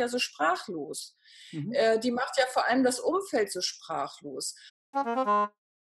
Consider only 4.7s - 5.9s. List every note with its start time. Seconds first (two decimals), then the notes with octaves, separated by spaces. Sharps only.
4.95 C#4
5.05 A#3
5.15 C4
5.26 G#3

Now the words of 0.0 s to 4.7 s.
ja so sprachlos. Mhm. Äh, die macht ja vor allem das Umfeld so sprachlos.